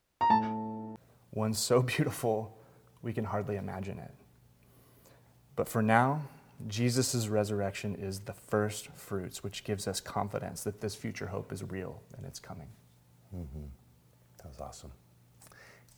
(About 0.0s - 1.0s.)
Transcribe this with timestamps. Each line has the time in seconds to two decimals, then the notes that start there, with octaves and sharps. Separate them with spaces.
0.21 A#5
0.30 A2 A5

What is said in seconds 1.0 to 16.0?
One so beautiful we can hardly imagine it. But for now, Jesus' resurrection is the first fruits, which gives us confidence that this future hope is real and it's coming. Mm-hmm. That was awesome.